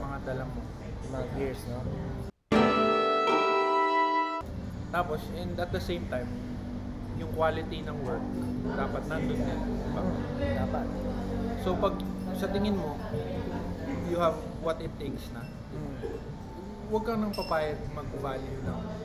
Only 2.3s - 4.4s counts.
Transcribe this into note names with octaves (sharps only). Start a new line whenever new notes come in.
A3 B3 D4 G4 A#4 E5
D#4 G4 A#4 B5